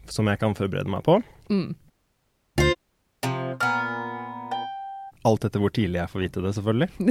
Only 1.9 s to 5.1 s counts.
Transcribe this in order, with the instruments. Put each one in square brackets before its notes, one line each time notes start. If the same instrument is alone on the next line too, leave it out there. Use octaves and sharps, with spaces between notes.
[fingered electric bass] D2 [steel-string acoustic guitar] F4 C5
[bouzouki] C3 F3
[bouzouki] A#2 B3 [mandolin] F6
[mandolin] G5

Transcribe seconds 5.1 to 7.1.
Alt etter hvor tidlig jeg får vite det, selvfølgelig.